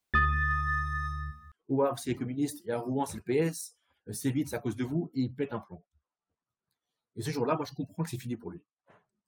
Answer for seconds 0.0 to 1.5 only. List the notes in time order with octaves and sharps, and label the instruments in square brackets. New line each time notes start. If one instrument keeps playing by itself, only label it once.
[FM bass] D2 [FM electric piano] D#6 A6